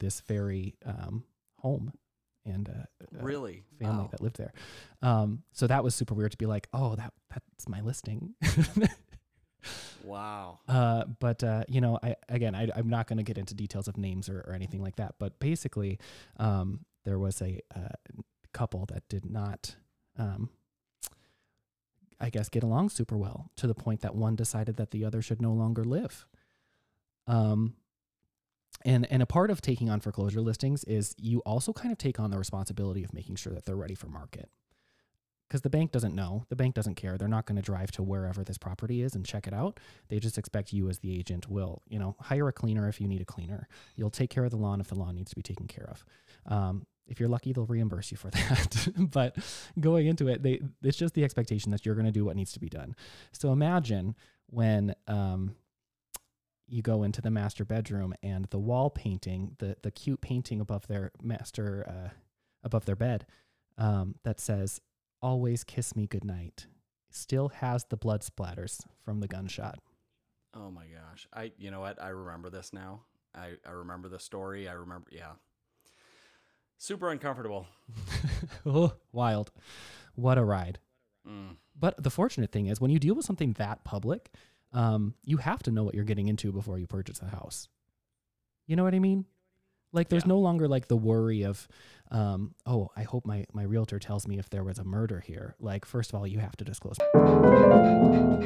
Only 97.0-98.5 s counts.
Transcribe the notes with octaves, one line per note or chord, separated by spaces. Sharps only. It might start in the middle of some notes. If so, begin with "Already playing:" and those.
Already playing: D5
E2 D3 G#3
C2 B2 G#3 B4
C5
D5
A2 F3 A3 F5
E2 B2 A3
G#3